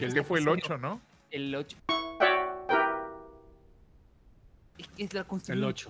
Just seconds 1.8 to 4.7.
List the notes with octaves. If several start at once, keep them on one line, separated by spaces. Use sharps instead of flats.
E4 C#6
F#4 C#5 D5 E5 F#5 G5
E4 G4 A#4 B4 G5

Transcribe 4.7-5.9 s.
Es que es la El construcción ocho.